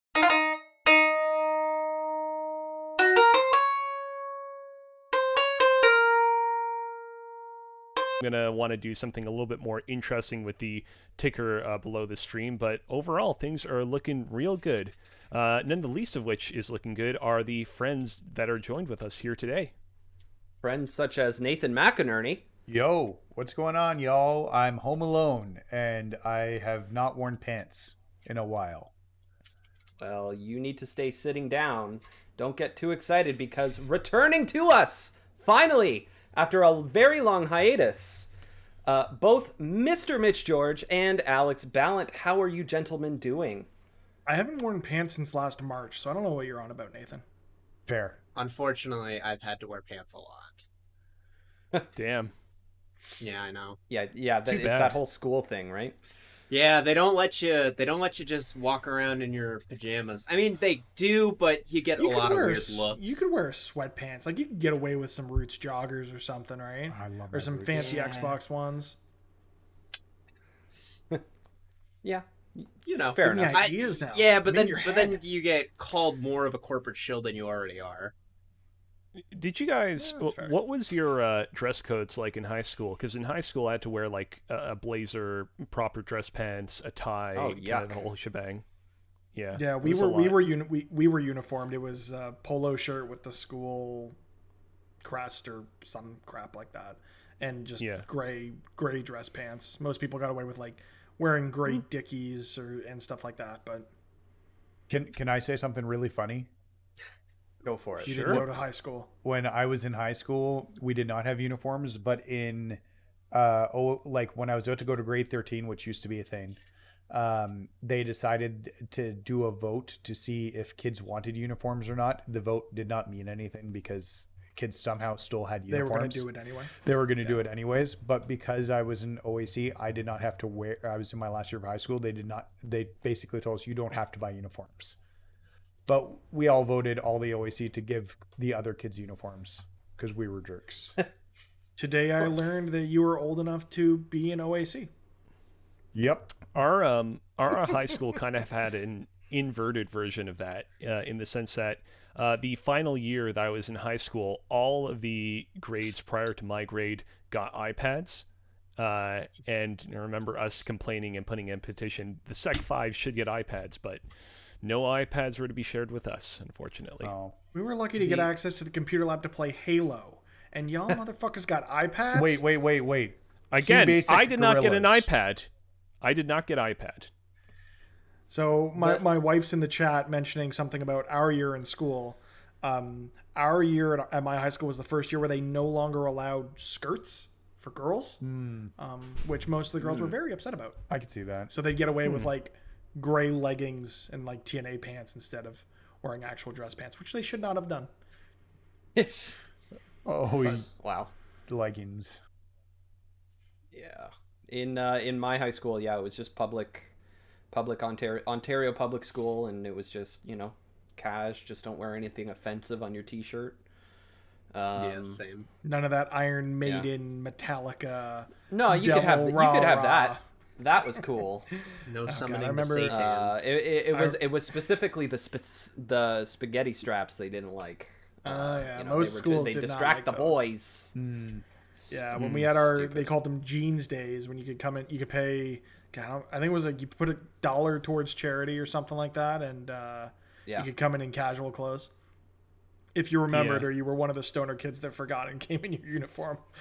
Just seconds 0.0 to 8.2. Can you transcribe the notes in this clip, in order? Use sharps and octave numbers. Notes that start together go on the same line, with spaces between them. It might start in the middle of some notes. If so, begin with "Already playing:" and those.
D#4
F4
D#4
D#4
F#4
A#4
C5
C#5
C5
C#5
C5
A#4
C5